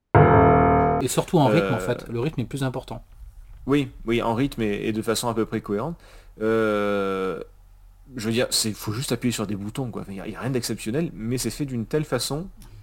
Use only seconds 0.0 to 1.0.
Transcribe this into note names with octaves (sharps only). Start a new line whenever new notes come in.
D#1